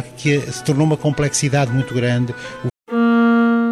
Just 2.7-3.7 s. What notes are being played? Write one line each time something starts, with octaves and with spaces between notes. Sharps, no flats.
A#3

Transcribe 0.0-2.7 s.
que se tornou uma complexidade muito grande o